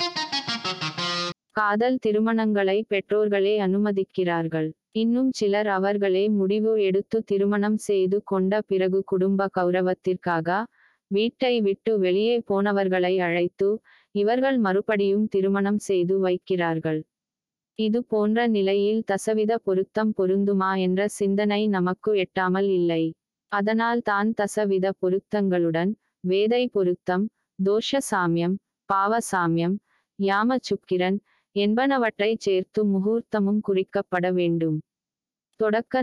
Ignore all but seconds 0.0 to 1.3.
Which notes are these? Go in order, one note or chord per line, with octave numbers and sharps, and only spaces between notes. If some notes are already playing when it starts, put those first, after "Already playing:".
F4
D#4
C#4
A#3
F#3
D#3
F3